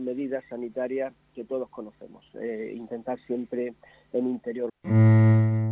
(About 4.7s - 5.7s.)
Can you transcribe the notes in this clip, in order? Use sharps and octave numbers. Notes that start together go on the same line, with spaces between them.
A2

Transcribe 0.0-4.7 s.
medidas sanitarias que todos conocemos. Eh, intentar siempre en interior